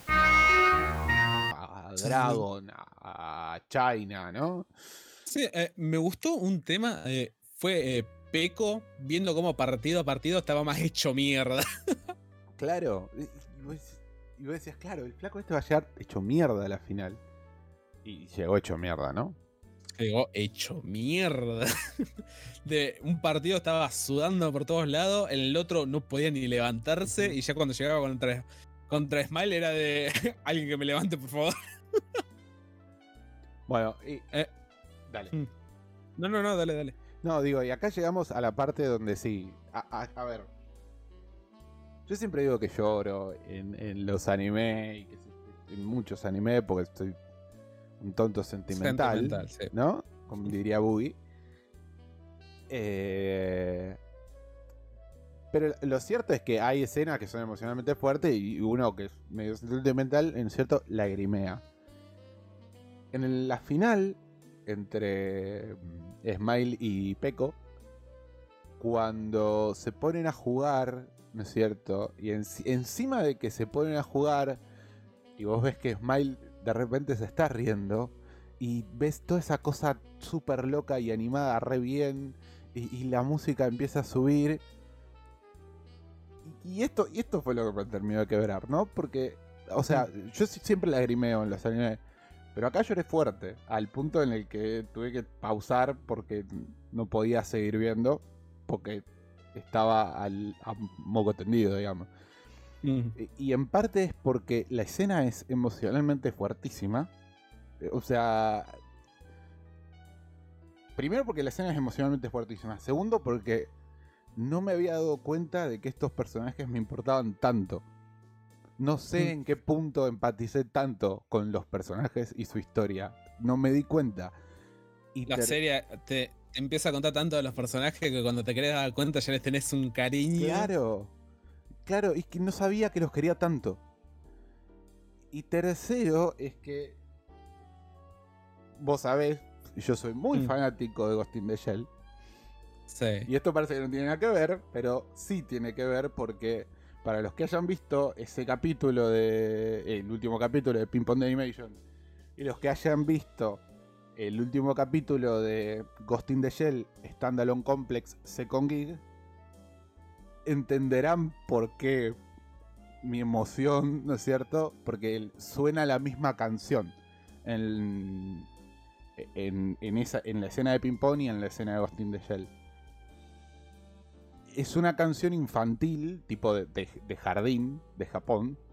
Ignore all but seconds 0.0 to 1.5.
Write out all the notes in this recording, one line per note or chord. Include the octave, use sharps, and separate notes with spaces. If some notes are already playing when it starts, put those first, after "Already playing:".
B1 D#4
F#4
D#2
A#2 A#5